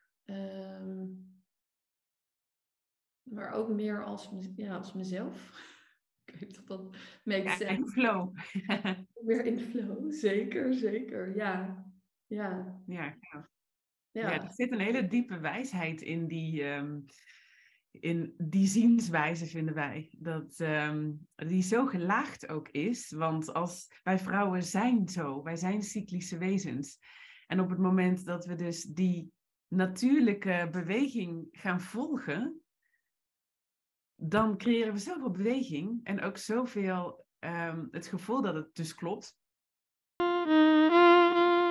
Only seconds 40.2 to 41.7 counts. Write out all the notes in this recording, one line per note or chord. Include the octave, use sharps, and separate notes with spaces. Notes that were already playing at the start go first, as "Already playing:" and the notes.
Already playing: F4
D#4
F4
F4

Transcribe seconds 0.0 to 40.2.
Ehm, maar ook meer als, ja, als mezelf. Ik weet dat dat makes ja, In flow. Weer in flow, zeker, zeker. Ja, ja. Ja, ja. ja. er zit een hele diepe wijsheid in die, um, in die zienswijze, vinden wij. Dat, um, die zo gelaagd ook is. Want als wij vrouwen zijn zo, wij zijn cyclische wezens. En op het moment dat we dus die natuurlijke beweging gaan volgen, dan creëren we zoveel beweging en ook zoveel um, het gevoel dat het dus klopt.